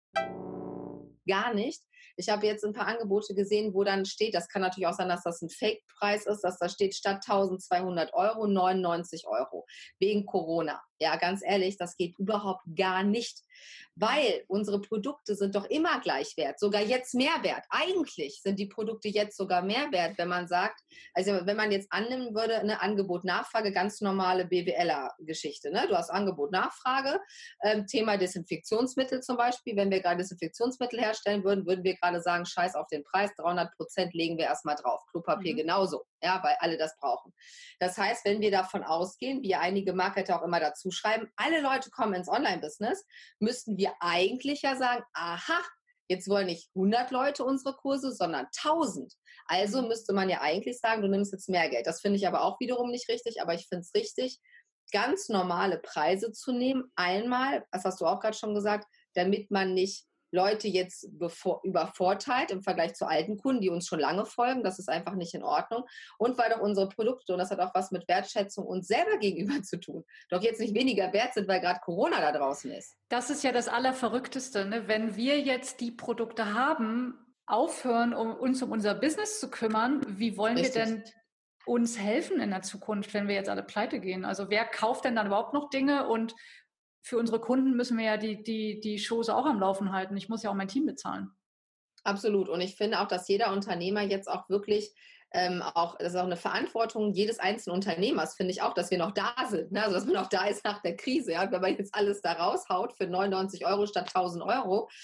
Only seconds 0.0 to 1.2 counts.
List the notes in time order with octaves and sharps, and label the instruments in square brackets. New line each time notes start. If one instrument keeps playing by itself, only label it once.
[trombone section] A#1 D3 F#3 [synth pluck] E5 G5